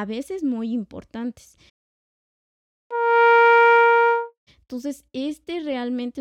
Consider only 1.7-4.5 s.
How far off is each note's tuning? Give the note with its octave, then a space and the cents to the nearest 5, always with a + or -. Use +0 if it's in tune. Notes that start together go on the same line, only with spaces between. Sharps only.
A#4 +5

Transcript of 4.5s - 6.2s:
Entonces, este realmente